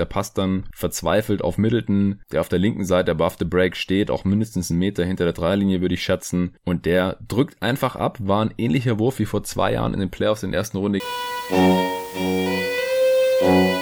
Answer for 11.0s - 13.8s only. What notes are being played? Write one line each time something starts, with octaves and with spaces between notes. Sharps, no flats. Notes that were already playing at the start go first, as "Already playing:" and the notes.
Already playing: B4
F#2 A#4
F#2 A#4
B4
C5
F#2 B4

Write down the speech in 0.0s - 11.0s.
Er passt dann verzweifelt auf Middleton, der auf der linken Seite above the break steht, auch mindestens einen Meter hinter der Dreierlinie würde ich schätzen. Und der drückt einfach ab. War ein ähnlicher Wurf wie vor zwei Jahren in den Playoffs in der ersten Runde